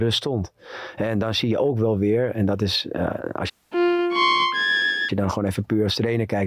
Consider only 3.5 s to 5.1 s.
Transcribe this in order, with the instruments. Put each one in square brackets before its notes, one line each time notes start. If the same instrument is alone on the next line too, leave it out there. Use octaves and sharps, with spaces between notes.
[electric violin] F4
C6 C#6
G#6 A6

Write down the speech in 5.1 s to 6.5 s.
je dan gewoon even puur als trainer kijkt